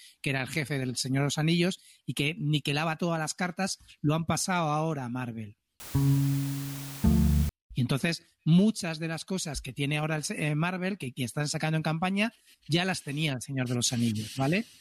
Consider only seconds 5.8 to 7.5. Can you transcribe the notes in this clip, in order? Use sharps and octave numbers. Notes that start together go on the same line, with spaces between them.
C#3
D2 F3 A3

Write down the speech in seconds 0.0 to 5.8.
que era el jefe del Señor de los Anillos, y que niquelaba todas las cartas, lo han pasado ahora a Marvel.